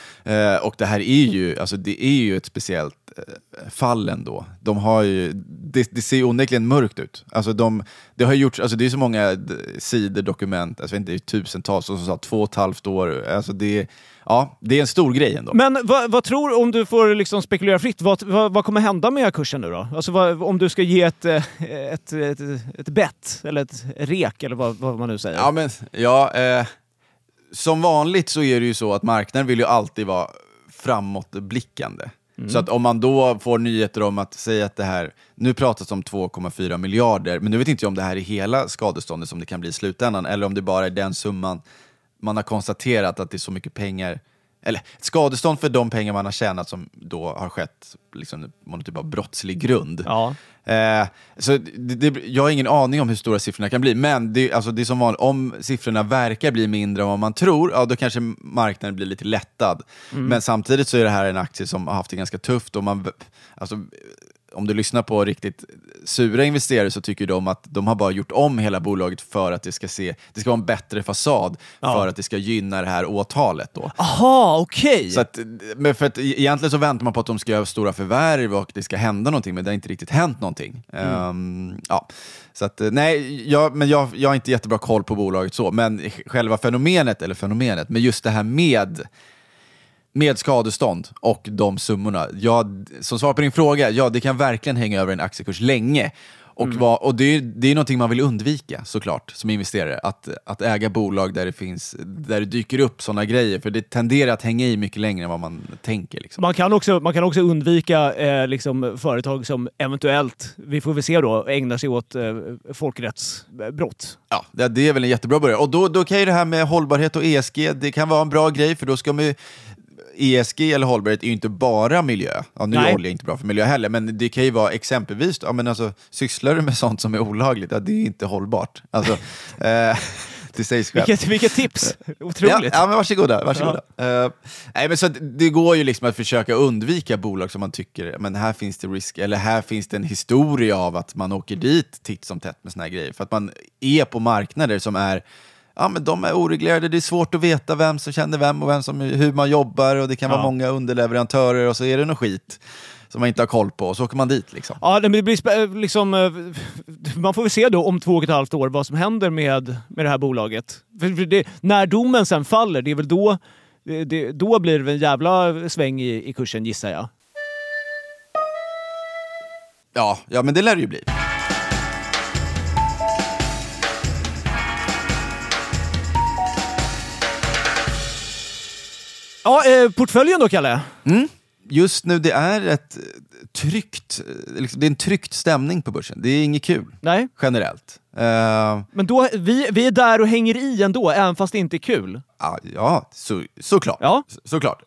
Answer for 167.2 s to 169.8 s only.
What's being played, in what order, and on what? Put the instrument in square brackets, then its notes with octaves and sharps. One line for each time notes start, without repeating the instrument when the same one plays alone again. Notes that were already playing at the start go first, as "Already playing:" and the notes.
[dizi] D5
[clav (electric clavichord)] D#5 [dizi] D#6
[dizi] E5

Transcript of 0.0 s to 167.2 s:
Eh, och det här är ju, alltså, det är ju ett speciellt eh, fall ändå. De har ju, det, det ser onekligen mörkt ut. Alltså, de, det, har gjorts, alltså, det är så många sidor dokument, alltså, inte, det är tusentals, som sa två och ett halvt år. Alltså, det, ja, det är en stor grej ändå. Men vad, vad tror, om du får liksom spekulera fritt, vad, vad, vad kommer hända med kursen nu då? Alltså vad, om du ska ge ett, eh, ett, ett, ett bett, eller ett rek, eller vad, vad man nu säger. Ja, men, ja, eh, som vanligt så är det ju så att marknaden vill ju alltid vara framåtblickande. Mm. Så att om man då får nyheter om att säga att det här, nu pratas det om 2,4 miljarder, men nu vet inte jag om det här är hela skadeståndet som det kan bli i slutändan, eller om det bara är den summan man har konstaterat att det är så mycket pengar, eller skadestånd för de pengar man har tjänat som då har skett liksom, på någon typ av brottslig grund. Ja. Eh, så det, det, jag har ingen aning om hur stora siffrorna kan bli, men det, alltså det är som vanligt, om siffrorna verkar bli mindre än vad man tror, ja, då kanske marknaden blir lite lättad. Men samtidigt så är det här en aktie som har haft det ganska tufft. Och man, alltså, om du lyssnar på riktigt sura investerare så tycker de att de har bara gjort om hela bolaget för att det ska, se, det ska vara en bättre fasad, Ja. för att det ska gynna det här åtalet. Då. Aha, okej! Men för att e- egentligen så väntar man på att de ska göra stora förvärv och det ska hända någonting, men det har inte riktigt hänt någonting. Ehm, ja. Så att, eh, nej, jag, men jag, jag har inte jättebra koll på bolaget så, men själva fenomenet, eller fenomenet, men just det här med med skadestånd och de summorna. Ja, som svar på din fråga, ja det kan verkligen hänga över en aktiekurs länge. Och, vad, och det, är, det är någonting man vill undvika såklart som investerare, att, att äga bolag där det, finns, där det dyker upp sådana grejer, för det tenderar att hänga i mycket längre än vad man tänker. Liksom. Man kan också, man kan också undvika eh, liksom, företag som eventuellt, vi får väl se då, ägnar sig åt eh, folkrättsbrott. Ja, det, det är väl en jättebra början. Och då, då kan ju det här med hållbarhet och ESG, det kan vara en bra grej, för då ska man ju ESG eller hållbarhet är ju inte bara miljö. Ja, nu Nej. är olja inte bra för miljö heller, men det kan ju vara exempelvis, ja, men alltså, sysslar du med sånt som är olagligt, ja, det är inte hållbart. Alltså, eh, det sägs själv. Vilket, vilket tips! Ja, Otroligt! ja, men varsågoda. varsågoda. Eh, nej, men så det går ju liksom att försöka undvika bolag som man tycker, men här finns det risk, eller här finns det en historia av att man åker dit titt som tätt med såna här grejer. För att man är på marknader som är Ja, men de är oreglerade, det är svårt att veta vem som känner vem och vem som, hur man jobbar och det kan vara Ja. många underleverantörer och så är det något skit som man inte har koll på och så åker man dit. Liksom. Ja, det blir spä- liksom, eh, man får väl se då om två och ett halvt år vad som händer med, med det här bolaget. Det, när domen sen faller, det är väl då, det, då blir det en jävla sväng i, i kursen gissar jag.